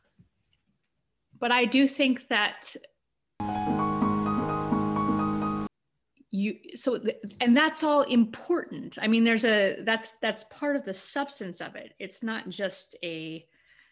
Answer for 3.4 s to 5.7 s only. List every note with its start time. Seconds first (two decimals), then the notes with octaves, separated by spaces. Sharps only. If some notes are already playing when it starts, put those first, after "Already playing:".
Already playing: G#2 G#5
3.49 F#5
3.55 G#5
3.67 D#3 G#3
3.79 C#6
4.02 G#2 C#6
4.26 D#6
4.38 D#3 G#3
4.49 D#6
4.72 G#2 C#6
4.96 C#6
5.08 D#3 G#3
5.19 D#6
5.42 D#6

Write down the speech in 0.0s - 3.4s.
But I do think that